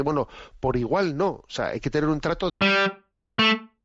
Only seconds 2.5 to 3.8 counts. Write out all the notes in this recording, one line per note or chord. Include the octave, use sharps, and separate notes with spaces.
G3
A3